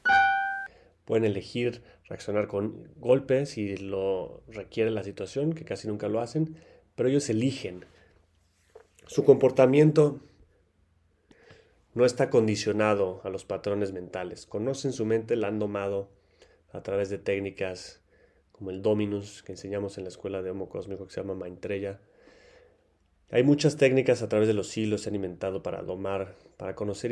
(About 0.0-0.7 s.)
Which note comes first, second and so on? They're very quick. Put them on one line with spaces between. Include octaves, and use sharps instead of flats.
F#6 G5 G6